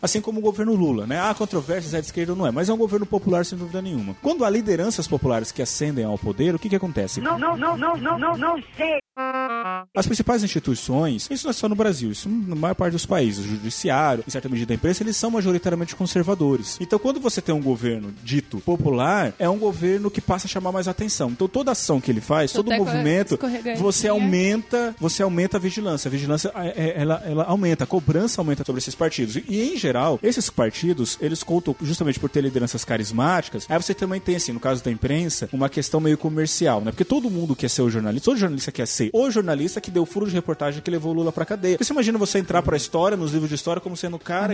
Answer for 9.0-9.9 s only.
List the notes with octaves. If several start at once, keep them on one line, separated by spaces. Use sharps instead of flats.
C4
C4
A#3
F#3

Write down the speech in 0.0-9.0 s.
Assim como o governo Lula, né? Há controvérsias, é de esquerda ou não é, mas é um governo popular sem dúvida nenhuma. Quando há lideranças populares que ascendem ao poder, o que que acontece? Não, não, não, não, não, não, não sei.